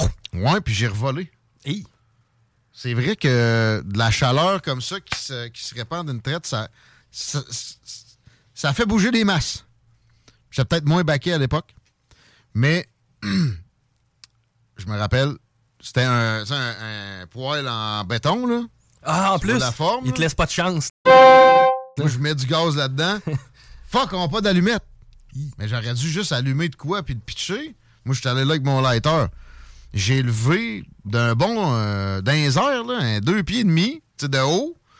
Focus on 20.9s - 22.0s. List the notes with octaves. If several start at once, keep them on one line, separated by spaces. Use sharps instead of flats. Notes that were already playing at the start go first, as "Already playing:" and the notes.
C5 G5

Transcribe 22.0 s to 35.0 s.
Là. Moi, je mets du gaz là-dedans. Fuck, on n'a pas d'allumette. Mais j'aurais dû juste allumer de quoi puis de pitcher. Moi, je suis allé là avec mon lighter. J'ai levé d'un bon, euh, d'un là, un deux pieds et demi, de haut,